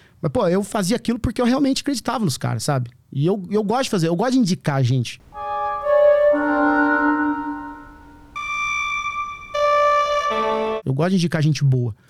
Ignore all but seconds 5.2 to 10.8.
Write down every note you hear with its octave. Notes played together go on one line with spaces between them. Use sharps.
G#4 D5 G#5
C#5 D5
C4 D4 A#4
D6
D5
A3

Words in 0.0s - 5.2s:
Mas, pô, eu fazia aquilo porque eu realmente acreditava nos caras, sabe? E eu, eu gosto de fazer, eu gosto de indicar gente.